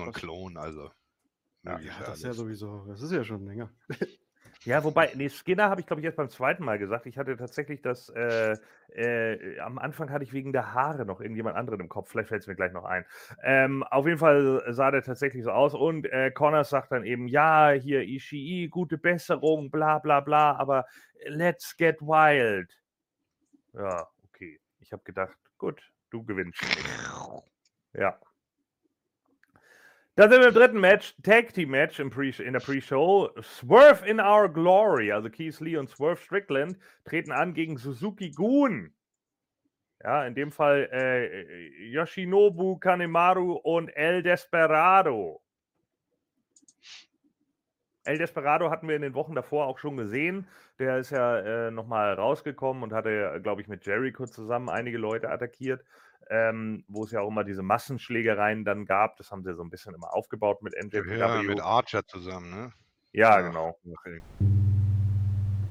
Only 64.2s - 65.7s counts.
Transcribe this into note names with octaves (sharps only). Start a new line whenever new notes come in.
G2 A#2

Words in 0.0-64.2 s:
ein Klon, also. Ja, möglich das ist ja sowieso, das ist ja schon länger. Ja, wobei, nee, Skinner habe ich, glaube ich, jetzt beim zweiten Mal gesagt. Ich hatte tatsächlich das, äh, äh, am Anfang hatte ich wegen der Haare noch irgendjemand anderen im Kopf. Vielleicht fällt es mir gleich noch ein. Ähm, auf jeden Fall sah der tatsächlich so aus. Und äh, Connors sagt dann eben, ja, hier Ishii, gute Besserung, bla bla bla, aber let's get wild. Ja, okay. Ich habe gedacht, gut, du gewinnst. Ja. Dann sind wir im dritten Match, Tag Team Match in der Pre-Show. Swerve in Our Glory, also Keith Lee und Swerve Strickland, treten an gegen Suzuki Gun. Ja, in dem Fall äh, Yoshinobu Kanemaru und El Desperado. El Desperado hatten wir in den Wochen davor auch schon gesehen. Der ist ja äh, nochmal rausgekommen und hatte, glaube ich, mit Jericho zusammen einige Leute attackiert, ähm, wo es ja auch immer diese Massenschlägereien dann gab. Das haben sie so ein bisschen immer aufgebaut mit NJPW. Ja, mit Archer zusammen, ne? Ja, Ja, genau. Ach, ey,